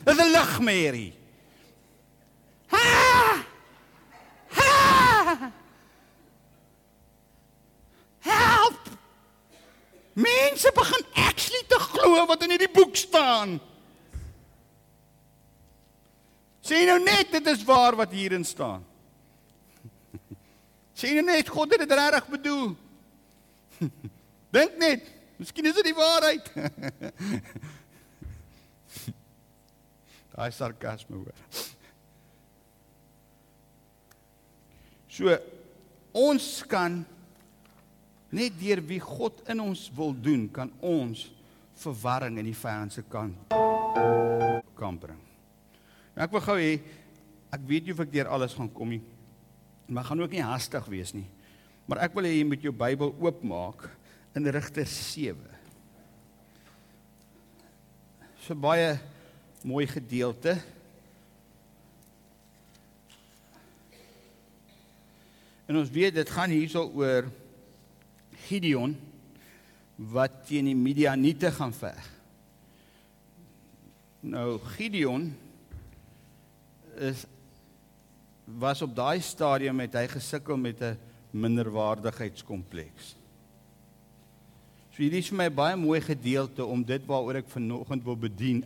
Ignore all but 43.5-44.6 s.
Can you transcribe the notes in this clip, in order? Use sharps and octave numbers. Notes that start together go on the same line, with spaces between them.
A3 A5
A#2 G5
G5